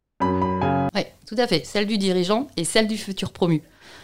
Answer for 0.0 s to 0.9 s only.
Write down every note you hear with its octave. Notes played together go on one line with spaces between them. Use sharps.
F#2 B5
B5
C#3 G#5